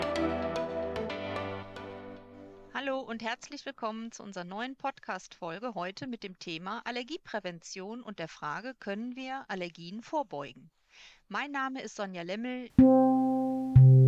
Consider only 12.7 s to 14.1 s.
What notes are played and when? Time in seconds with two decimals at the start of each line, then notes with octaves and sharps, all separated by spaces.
12.79 C4
13.76 C3